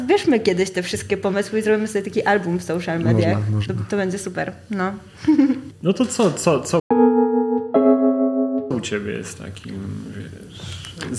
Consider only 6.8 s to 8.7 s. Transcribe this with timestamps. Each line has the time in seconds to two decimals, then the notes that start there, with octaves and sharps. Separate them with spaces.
6.90 B3 A4 A#4 G#5
7.74 C4 G#4 C#5 E5